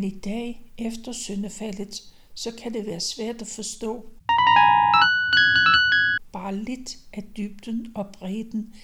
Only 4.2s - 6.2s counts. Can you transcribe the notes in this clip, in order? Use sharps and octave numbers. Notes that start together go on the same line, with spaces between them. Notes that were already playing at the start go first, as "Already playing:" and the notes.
A#5
B5
A#5
G#5
E6
F#6
F#6
G#6
F#6
E6
F#6
G#6